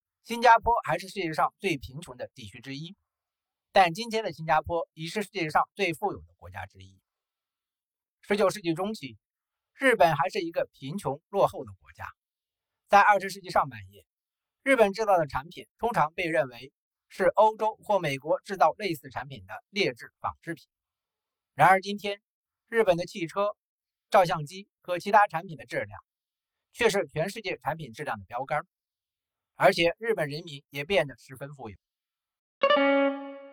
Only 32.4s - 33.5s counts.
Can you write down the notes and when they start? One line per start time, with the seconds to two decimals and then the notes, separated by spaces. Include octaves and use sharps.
32.63 C#5
32.70 D5
32.76 C#4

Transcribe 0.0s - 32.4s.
新加坡还是世界上最贫穷的地区之一，但今天的新加坡已是世界上最富有的国家之一。19世纪中期，日本还是一个贫穷落后的国家。在20世纪上半叶，日本制造的产品通常被认为是欧洲或美国制造类似产品的劣质仿制品。然而，今天日本的汽车、照相机和其他产品的质量却是全世界产品质量的标杆。而且日本人民也变得十分富有。